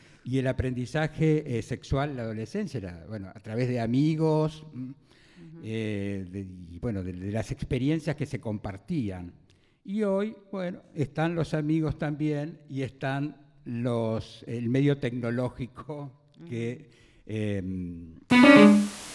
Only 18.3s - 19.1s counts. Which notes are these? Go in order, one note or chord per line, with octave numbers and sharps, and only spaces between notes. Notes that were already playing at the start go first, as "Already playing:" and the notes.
B3
C#4 D4
G#3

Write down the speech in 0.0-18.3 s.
y el aprendizaje eh, sexual en la adolescencia era, bueno, a través de amigos, mm, eh, y bueno, de, las experiencias que se compartían. Y hoy, bueno, están los amigos también y están los, el medio tecnológico que em,